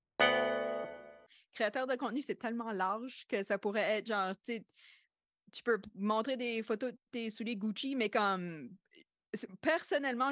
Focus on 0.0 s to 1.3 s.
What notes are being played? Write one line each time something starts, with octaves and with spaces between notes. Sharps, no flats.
D2 B3 F#5 G5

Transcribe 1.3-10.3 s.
créateur de contenu, c'est tellement large que ça pourrait être genre, tu tu peux montrer des photos de tes souliers Gucci, mais comme personnellement,